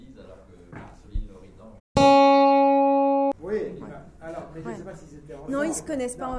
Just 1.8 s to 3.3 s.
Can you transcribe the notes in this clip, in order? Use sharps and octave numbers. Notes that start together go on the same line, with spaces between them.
C#4